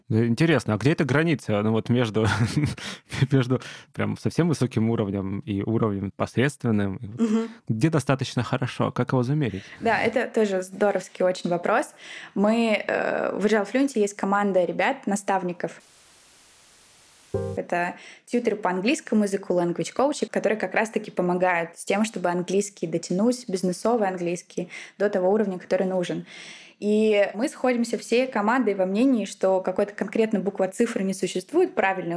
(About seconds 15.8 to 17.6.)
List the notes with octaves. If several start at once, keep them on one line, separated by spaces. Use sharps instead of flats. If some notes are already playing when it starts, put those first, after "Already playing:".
G2 D#3 G4 A#4 C5